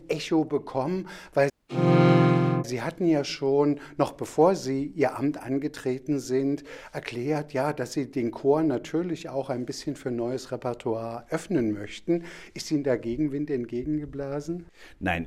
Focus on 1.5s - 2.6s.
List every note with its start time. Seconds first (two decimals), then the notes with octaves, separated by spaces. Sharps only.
1.74 C3 D#3 F3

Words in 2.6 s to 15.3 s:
Sie hatten ja schon, noch bevor Sie Ihr Amt angetreten sind, erklärt, ja, dass Sie den Chor natürlich auch ein bisschen für neues Repertoire öffnen möchten. Ist Ihnen da Gegenwind entgegengeblasen? Nein,